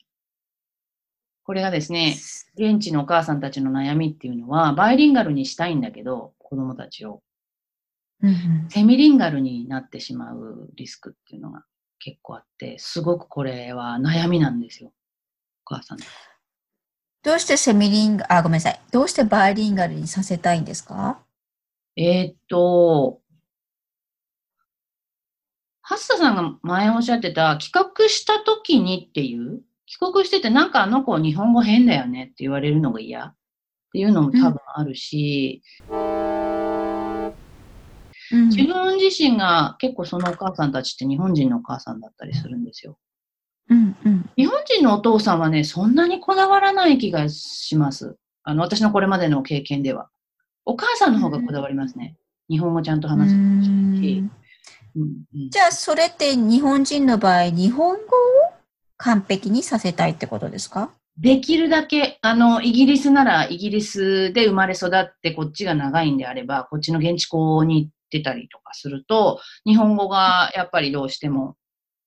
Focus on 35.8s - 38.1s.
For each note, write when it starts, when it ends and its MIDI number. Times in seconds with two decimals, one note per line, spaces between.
35.90 37.26 56
35.90 37.26 64
35.90 37.26 67
35.90 37.26 69